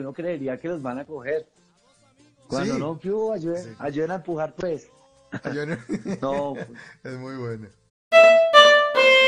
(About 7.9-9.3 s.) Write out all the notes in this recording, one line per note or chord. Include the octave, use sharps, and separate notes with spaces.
E5
D5
C5